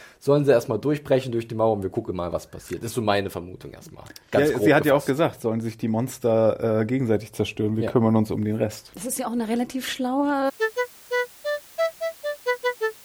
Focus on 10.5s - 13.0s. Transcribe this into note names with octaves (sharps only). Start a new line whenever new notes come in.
A4
B4
B4
D5
E5
E5
D5
B4
B4
A4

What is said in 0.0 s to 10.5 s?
sollen sie erstmal durchbrechen durch die Mauer und wir gucken mal, was passiert. Das ist so meine Vermutung erstmal. Ganz ja, sie hat ja auch gesagt, sollen sich die Monster äh, gegenseitig zerstören, wir ja. kümmern uns um den Rest. Das ist ja auch ein relativ schlauer,